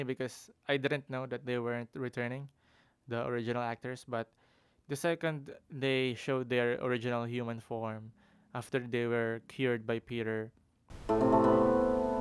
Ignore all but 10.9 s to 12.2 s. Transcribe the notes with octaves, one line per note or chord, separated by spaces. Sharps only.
A2
C3
A3
B3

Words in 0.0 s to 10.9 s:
because I didn't know that they weren't returning the original actors, but the second they showed their original human form after they were cured by Peter,